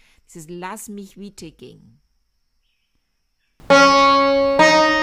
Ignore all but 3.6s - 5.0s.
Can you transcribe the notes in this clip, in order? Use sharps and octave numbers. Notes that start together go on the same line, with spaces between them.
C#4
D#4